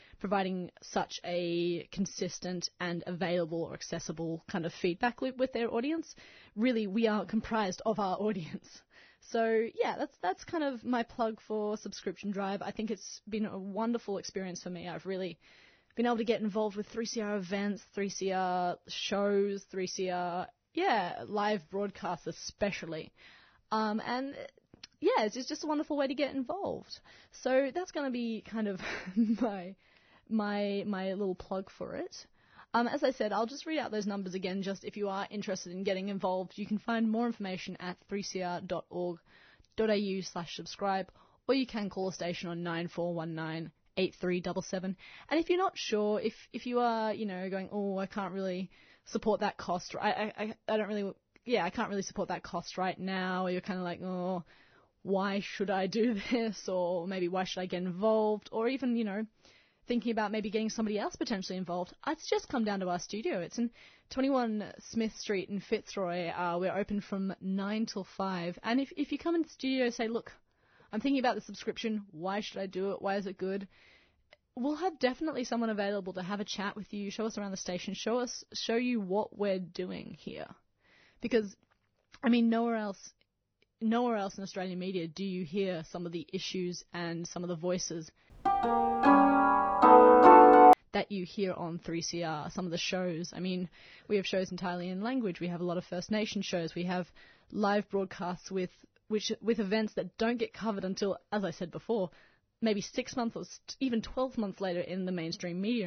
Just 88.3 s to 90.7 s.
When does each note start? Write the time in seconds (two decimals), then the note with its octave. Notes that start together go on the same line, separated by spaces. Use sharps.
88.45 G4
88.63 A#3
89.03 G3 C#4 G#5
89.82 A3 B3 D#4
90.23 D4 F4 F#4 A4
90.53 F#5